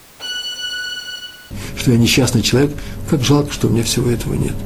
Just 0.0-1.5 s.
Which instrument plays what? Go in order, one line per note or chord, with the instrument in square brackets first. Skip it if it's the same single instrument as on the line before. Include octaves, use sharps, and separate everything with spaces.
[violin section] F#6